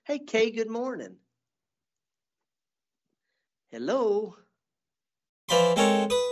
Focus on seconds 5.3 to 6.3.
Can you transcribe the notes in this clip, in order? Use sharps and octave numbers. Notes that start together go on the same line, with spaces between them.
E3 F3 D5 B5 C6
G#3 C4 A4 A#4 C#5
B4 D#6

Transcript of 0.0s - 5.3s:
Hey, Kay, good morning. Hello.